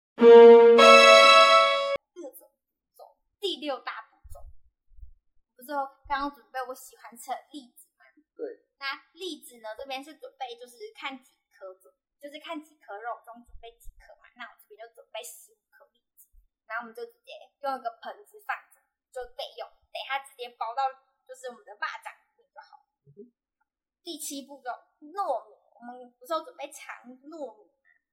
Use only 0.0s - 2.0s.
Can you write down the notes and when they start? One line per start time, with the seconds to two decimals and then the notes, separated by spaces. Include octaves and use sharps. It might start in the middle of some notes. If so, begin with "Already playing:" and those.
0.19 A#3
0.79 C#5 E5 E6